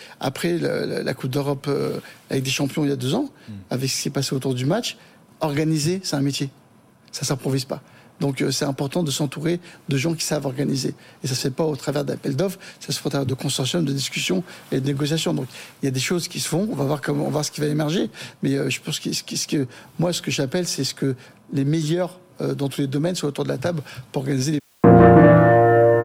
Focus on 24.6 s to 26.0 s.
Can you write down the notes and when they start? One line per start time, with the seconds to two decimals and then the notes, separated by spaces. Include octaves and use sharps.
24.84 F2 A#2 F3
25.00 A#2
25.16 E3 D4